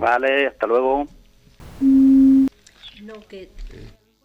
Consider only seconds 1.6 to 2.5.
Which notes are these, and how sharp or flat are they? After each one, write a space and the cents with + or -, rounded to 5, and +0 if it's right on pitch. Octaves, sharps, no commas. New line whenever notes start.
C4 +40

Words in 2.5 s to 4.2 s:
No, que